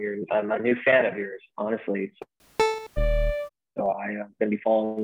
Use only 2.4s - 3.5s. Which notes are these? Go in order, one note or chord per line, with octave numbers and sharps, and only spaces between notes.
A4
D#1 D5